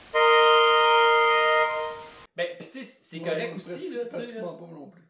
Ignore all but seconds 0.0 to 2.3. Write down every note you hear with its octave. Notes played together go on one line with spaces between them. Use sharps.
A#4 D#5 C6